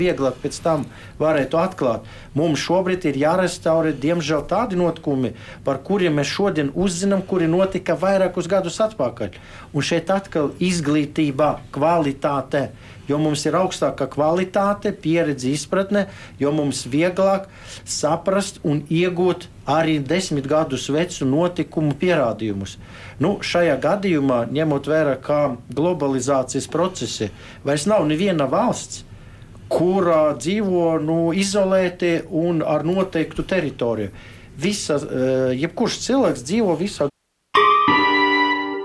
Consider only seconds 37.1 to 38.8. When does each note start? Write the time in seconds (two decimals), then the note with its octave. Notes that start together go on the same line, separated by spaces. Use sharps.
37.55 G#4 C6 D6 D#6 A#6
37.88 D4 G4 A#4 B5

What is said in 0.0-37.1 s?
vieglāk pēc tam varētu atklāt. Mums šobrīd ir jārestaurē, diemžēl, tādi notikumi, par kuriem mēs šodien uzzinām, kuri notika vairākus gadus atpakaļ. Un šeit atkal izglītība, kvalitāte jo mums ir augstāka kvalitāte, pieredze, izpratne, jo mums vieglāk saprast un iegūt arī desmit gadus vecu notikumu pierādījumus. Nu, šajā gadījumā, ņemot vērā, kā globalizācijas procesi, vairs nav neviena valsts, kurā dzīvo nu, izolēti un ar noteiktu teritoriju. visa, eh, jebkurš cilvēks dzīvo visā